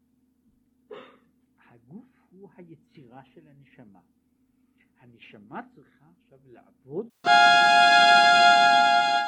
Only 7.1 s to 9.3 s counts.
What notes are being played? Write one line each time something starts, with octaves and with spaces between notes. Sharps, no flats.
F5 G#5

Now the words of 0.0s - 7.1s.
הגוף הוא היצירה של הנשמה. הנשמה צריכה עכשיו לעבוד